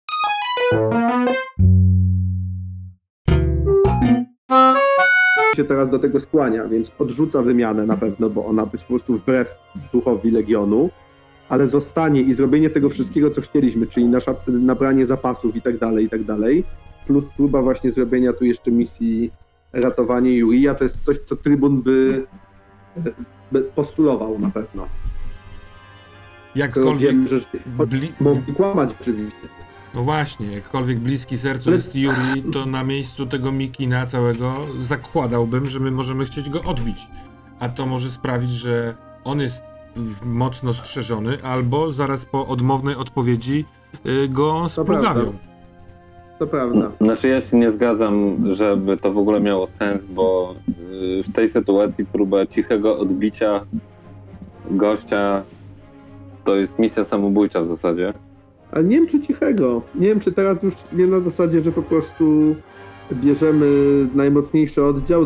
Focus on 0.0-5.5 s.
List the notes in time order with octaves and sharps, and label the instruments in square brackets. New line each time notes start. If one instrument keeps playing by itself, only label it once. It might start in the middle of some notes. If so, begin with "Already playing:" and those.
[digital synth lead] D#6
G#5
B5
B4
A2
A#3
B3
C5
[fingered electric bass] F#2
[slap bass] D2 B2 E3
[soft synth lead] G4
[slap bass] B1 [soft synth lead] G#5
[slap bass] A#2 A#3 [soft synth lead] B3
[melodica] C4
C#5
F#5
A4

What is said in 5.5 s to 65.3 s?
się teraz do tego skłania, więc odrzuca wymianę na pewno, bo ona jest po prostu wbrew duchowi Legionu, ale zostanie i zrobienie tego wszystkiego, co chcieliśmy, czyli nasza, nabranie zapasów i tak dalej, i tak dalej, plus próba właśnie zrobienia tu jeszcze misji ratowanie Jurija, to jest coś, co trybun by, by postulował na pewno. Jakkolwiek, wiem, że mogli kłamać oczywiście. No właśnie, jakkolwiek bliski sercu Ale- jest Yuri, to na miejscu tego Mikina całego zakładałbym, że my możemy chcieć go odbić. A to może sprawić, że on jest mocno strzeżony, albo zaraz po odmownej odpowiedzi y, go splugawią. prawda. To prawda. Znaczy ja się nie zgadzam, żeby to w ogóle miało sens, bo y, w tej sytuacji próba cichego odbicia gościa to jest misja samobójcza w zasadzie. Ale nie wiem, czy cichego. Nie wiem, czy teraz już nie na zasadzie, że po prostu bierzemy najmocniejszy oddział